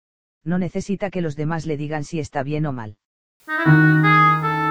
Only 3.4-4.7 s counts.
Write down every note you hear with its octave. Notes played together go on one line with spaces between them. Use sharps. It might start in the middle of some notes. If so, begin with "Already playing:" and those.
D#4
E4
D#3 F#4
G#4
A4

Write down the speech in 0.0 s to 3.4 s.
No necesita que los demás le digan si está bien o mal.